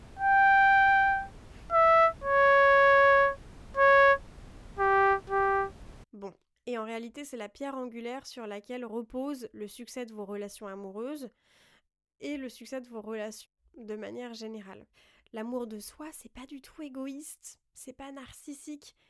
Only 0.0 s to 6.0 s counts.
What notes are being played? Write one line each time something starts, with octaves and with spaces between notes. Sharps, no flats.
G5
E5
C#5
C#5
G4
G4